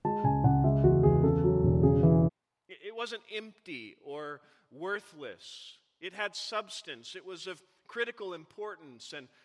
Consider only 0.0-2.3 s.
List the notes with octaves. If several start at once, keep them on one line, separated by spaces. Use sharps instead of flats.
G#3 A5
C#2 G#5
C#2 F#5
G#3 E5
E2 F#4
E2 G#4
C#3 A4
F#3
E1
C#3 G#4
E3